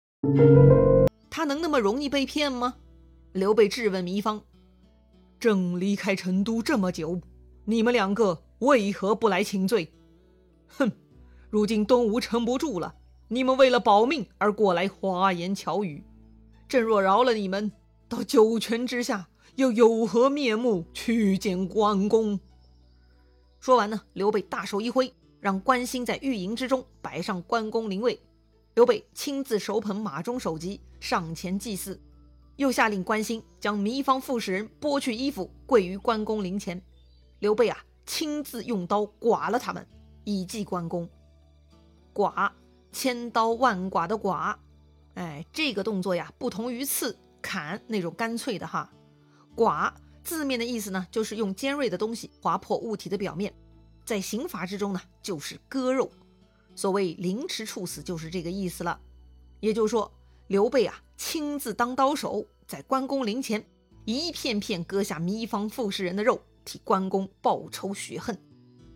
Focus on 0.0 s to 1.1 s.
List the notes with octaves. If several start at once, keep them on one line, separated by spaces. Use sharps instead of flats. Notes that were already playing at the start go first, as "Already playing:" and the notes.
C#3 A4
C#3 A#4
F#1 B4
F#1 C5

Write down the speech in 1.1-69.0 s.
他能那么容易被骗吗？刘备质问糜芳：“正离开成都这么久，你们两个为何不来请罪？”哼，如今东吴撑不住了，你们为了保命而过来花言巧语，朕若饶了你们。到九泉之下，又有何面目去见关公？说完呢，刘备大手一挥，让关兴在御营之中摆上关公灵位。刘备亲自手捧马中首级上前祭祀，又下令关兴将糜芳、副使人剥去衣服，跪于关公灵前。刘备啊，亲自用刀剐了他们，以祭关公。剐，千刀万剐的剐。哎，这个动作呀，不同于刺。砍那种干脆的哈，剐字面的意思呢，就是用尖锐的东西划破物体的表面，在刑罚之中呢，就是割肉。所谓凌迟处死，就是这个意思了。也就是说，刘备啊，亲自当刀手，在关公陵前一片片割下糜芳、傅士仁的肉，替关公报仇雪恨。